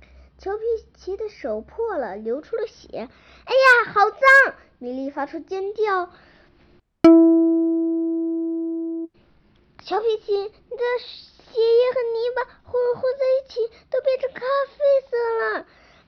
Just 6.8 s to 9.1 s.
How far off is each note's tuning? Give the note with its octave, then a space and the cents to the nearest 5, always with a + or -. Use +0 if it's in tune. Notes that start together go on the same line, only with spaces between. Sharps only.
E4 +0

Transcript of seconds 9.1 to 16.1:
乔皮奇，你的。血液和泥巴混混在一起，都变成咖啡色了。